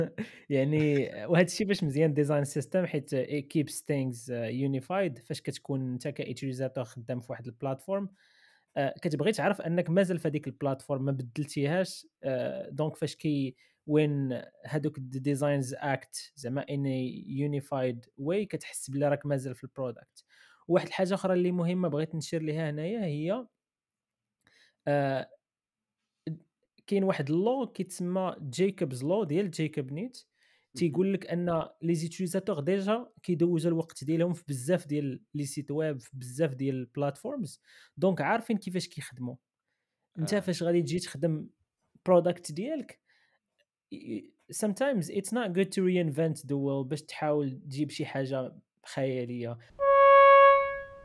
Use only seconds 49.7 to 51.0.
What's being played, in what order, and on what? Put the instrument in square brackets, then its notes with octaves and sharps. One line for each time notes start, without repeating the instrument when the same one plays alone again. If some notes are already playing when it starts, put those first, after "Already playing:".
[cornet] C#5